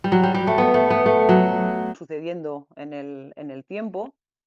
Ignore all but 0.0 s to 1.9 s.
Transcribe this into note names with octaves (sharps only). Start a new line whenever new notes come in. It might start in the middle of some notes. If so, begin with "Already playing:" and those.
G3
F#3
G3
G3
A3
B3
A3
B3
A3
F#3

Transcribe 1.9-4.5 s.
sucediendo en el, en el tiempo